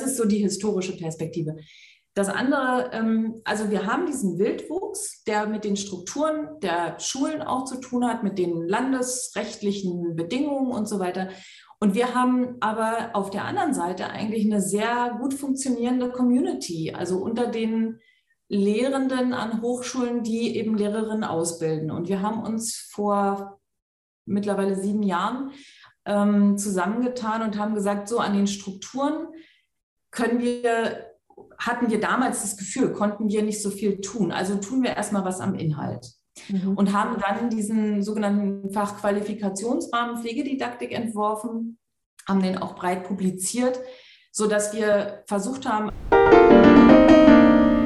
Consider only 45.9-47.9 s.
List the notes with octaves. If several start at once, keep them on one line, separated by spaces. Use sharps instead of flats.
G4 A#4
A#4
F4 A4
G3 A#3
A#3 D4
A#3 D4
C4 D#4
C4 D#4
A#3 D4